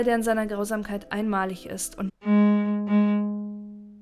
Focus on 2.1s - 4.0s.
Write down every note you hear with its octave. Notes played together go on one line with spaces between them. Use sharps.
G#3
G#3